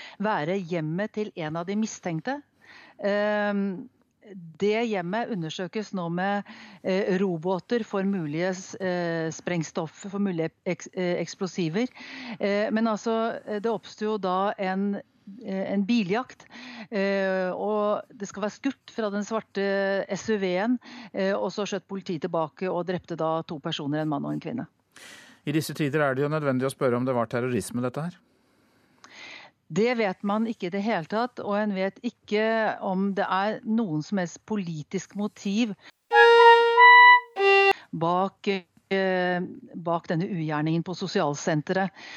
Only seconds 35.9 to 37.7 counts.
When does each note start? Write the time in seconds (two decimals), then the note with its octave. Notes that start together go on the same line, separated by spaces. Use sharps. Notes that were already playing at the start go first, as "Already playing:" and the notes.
36.13 A#4 G#5
36.38 B5
36.44 A#5
36.77 B5
37.39 G4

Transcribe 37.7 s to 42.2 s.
bak Eh, bak denne ugjerningen på sosialsenteret.